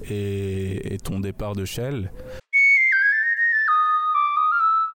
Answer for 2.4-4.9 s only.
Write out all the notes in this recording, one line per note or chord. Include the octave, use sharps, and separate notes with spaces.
C#7
C7
G6
G#6
A6
A#6
A#6
A6
D#6
D6
D#6
F6
E6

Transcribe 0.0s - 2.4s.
et, et ton départ de Shell